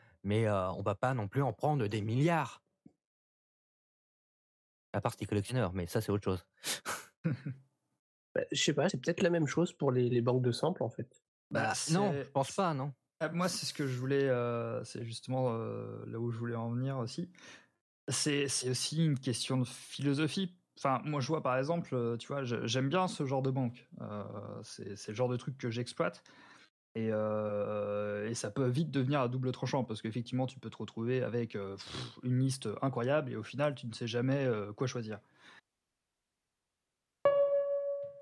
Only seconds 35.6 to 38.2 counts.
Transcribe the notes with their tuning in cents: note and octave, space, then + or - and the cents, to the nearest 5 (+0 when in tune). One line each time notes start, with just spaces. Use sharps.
C#5 +30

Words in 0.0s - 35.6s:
mais euh, on va pas non plus en prendre des milliards. À part si collectionneur, mais ça c'est autre chose. Bah, je sais pas, c'est peut-être la même chose pour les, les banques de samples en fait. Bah, non, c'est- je pense pas, non. Ah, Moi, c'est ce que je voulais, euh, c'est justement euh, là où je voulais en venir aussi. C'est aussi une question de philosophie. Enfin, moi, je vois par exemple, euh, tu vois, j'aime bien ce genre de banque. Euh, c'est c'est le genre de truc que j'exploite. Et, euh, et ça peut vite devenir à double tranchant parce qu'effectivement, tu peux te retrouver avec euh, une liste incroyable et au final, tu ne sais jamais euh, quoi choisir.